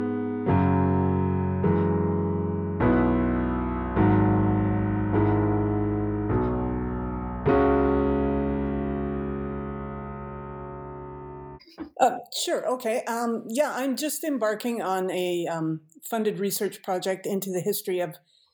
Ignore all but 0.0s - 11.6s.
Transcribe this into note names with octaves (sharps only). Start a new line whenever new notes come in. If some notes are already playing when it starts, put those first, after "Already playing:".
Already playing: G#2 G#3 B3
F#2 C#3 F#3
F#2 E3 G#3
B1 B2 B3 E4 B4
G#1 G#2 F#3
G#1 G#2 G#3 E4
B1 B2 F#3
C#2 C#3 G#3 C#4 F#4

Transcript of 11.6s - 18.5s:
Uh, sure. Okay. Um, yeah, I'm just embarking on a um, funded research project into the history of